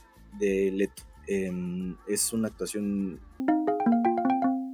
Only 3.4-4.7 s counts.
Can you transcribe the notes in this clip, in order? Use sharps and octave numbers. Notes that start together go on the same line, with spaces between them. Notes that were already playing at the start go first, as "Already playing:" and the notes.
Already playing: C4
D#4 F5
G#4 F5
G5
A#3
F5
F4 G5
F5
C4 G5
C4 F5